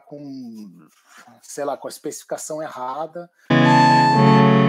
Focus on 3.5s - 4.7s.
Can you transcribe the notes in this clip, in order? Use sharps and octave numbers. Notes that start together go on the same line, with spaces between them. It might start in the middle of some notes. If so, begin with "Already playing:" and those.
Already playing: C#3 E3 G#3 B3
A5
C#3 F#3 A3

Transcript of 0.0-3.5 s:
com, sei lá, com a especificação errada,